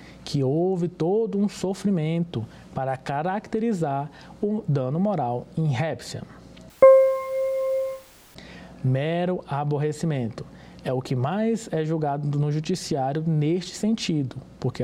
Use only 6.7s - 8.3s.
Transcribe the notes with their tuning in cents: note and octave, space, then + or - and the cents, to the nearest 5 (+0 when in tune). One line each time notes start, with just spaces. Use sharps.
C5 +25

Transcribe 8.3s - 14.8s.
Mero aborrecimento é o que mais é julgado no judiciário neste sentido, porque